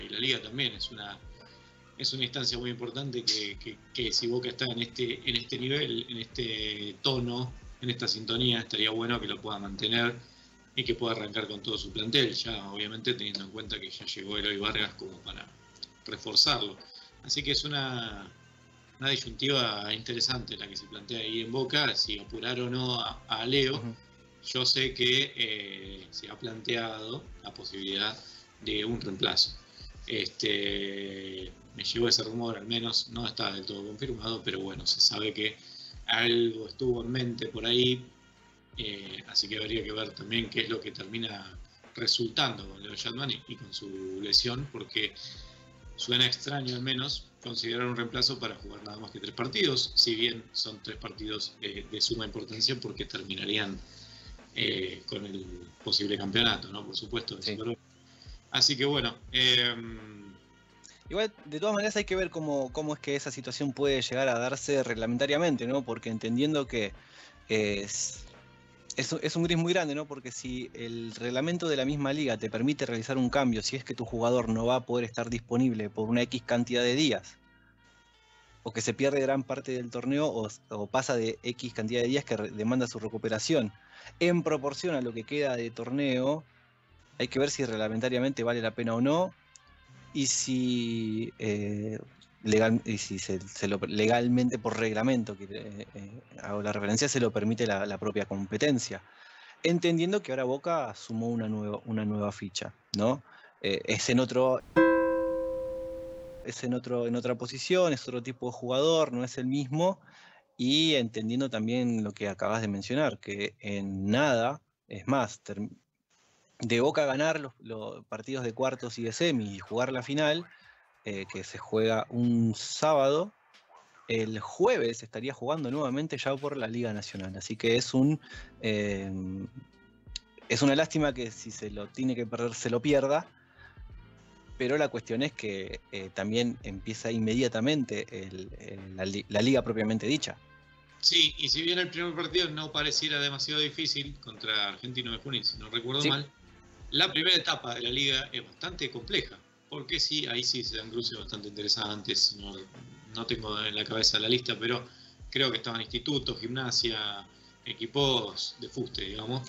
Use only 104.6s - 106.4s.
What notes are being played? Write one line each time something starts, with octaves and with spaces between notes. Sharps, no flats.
E4 C5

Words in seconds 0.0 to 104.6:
y la liga también es una es una instancia muy importante que, que, si Boca está en este en este nivel, en este tono, en esta sintonía, estaría bueno que lo pueda mantener y que pueda arrancar con todo su plantel, ya obviamente teniendo en cuenta que ya llegó Eloy Vargas como para reforzarlo. Así que es una, una disyuntiva interesante la que se plantea ahí en Boca, si apurar o no a, Leo. Yo sé que eh, se ha planteado la posibilidad de un reemplazo. Este, me llegó ese rumor, al menos no está del todo confirmado, pero bueno, se sabe que algo estuvo en mente por ahí, eh, así que habría que ver también qué es lo que termina resultando con Leo Shatman y con su lesión, porque suena extraño al menos considerar un reemplazo para jugar nada más que tres partidos, si bien son tres partidos eh, de suma importancia porque terminarían eh, con el posible campeonato, ¿no? Por supuesto. Así que bueno. Em, Igual, de todas maneras hay que ver cómo, cómo es que esa situación puede llegar a darse reglamentariamente, ¿no? Porque entendiendo que es, es, un gris muy grande, ¿no? Porque si el reglamento de la misma liga te permite realizar un cambio, si es que tu jugador no va a poder estar disponible por una X cantidad de días, o que se pierde gran parte del torneo, o, pasa de X cantidad de días que demanda su recuperación, en proporción a lo que queda de torneo, hay que ver si reglamentariamente vale la pena o no, y si eh, legal, y si se, lo, legalmente por reglamento, que eh, eh, hago la referencia, se lo permite la, propia competencia. Entendiendo que ahora Boca sumó una nueva, una nueva ficha, ¿no? Eh, es en otro,